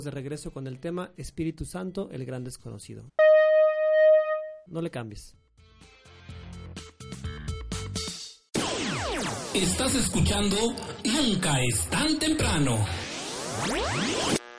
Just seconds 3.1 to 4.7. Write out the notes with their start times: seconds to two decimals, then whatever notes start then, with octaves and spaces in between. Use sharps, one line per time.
3.19 D#5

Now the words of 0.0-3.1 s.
de regreso con el tema Espíritu Santo, el gran desconocido.